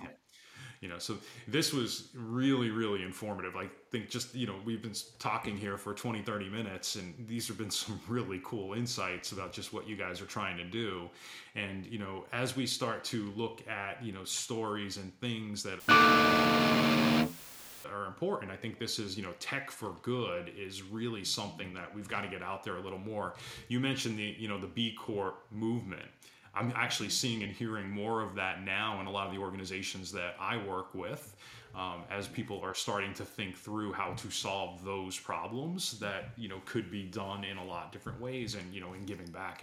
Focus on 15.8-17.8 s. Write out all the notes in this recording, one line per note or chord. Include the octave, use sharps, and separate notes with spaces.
D#2 A3 D6 F#6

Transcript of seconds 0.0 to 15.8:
Yeah you know so this was really really informative. I think just you know we've been talking here for 20 30 minutes and these have been some really cool insights about just what you guys are trying to do. And you know as we start to look at you know stories and things that